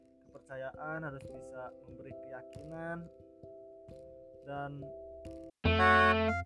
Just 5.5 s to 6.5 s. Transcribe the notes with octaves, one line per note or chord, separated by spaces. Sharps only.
F2 A3
F#4 C#5 F#5
F5